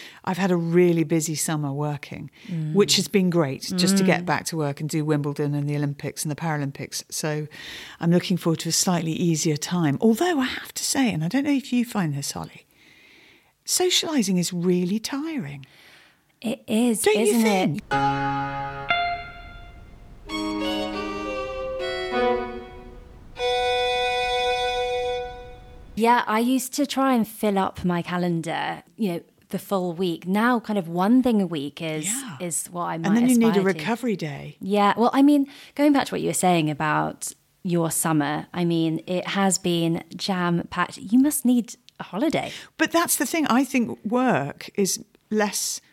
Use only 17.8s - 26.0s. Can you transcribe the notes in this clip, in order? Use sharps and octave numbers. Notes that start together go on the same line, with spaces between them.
C#3 C#4 G#4 F#6
F5
G#3 D#4 C#6
C#5 F#5
G4
C5
F#4 E5
A#3 B3
B4 F#5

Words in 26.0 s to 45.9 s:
Yeah, I used to try and fill up my calendar, you know, the full week. Now, kind of one thing a week is yeah. is what I might. And then you need a to. recovery day. Yeah. Well, I mean, going back to what you were saying about your summer, I mean, it has been jam packed. You must need a holiday. But that's the thing. I think work is less